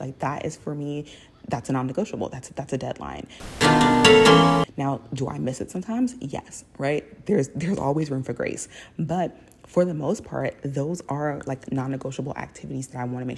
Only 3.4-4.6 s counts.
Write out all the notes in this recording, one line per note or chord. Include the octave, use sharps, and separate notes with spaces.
B2 D#3 D4 F4
D4
A4 C#5 F5 G#5 A#5 B5
E3 A#3 C#4 C6